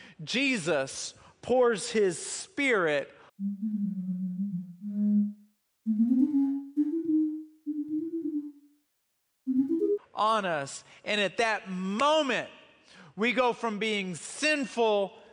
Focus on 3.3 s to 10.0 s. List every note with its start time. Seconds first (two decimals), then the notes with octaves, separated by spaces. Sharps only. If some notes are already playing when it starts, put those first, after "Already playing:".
3.39 G3
3.61 A3
3.73 G#3
3.83 F#3
3.95 F#3
4.06 F#3
4.21 F#3
4.36 G3
4.51 F3
4.81 G#3
5.86 A3
5.98 A#3
6.09 C4
6.20 D4
6.31 C#4
6.77 D4
6.91 E4
7.06 D#4
7.66 D4
7.77 D4
7.89 D#4
8.00 E4
8.12 E4
8.23 D4
8.33 D4
9.47 C4
9.57 C#4
9.69 E4
9.80 G#4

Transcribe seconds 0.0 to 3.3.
Jesus pours his spirit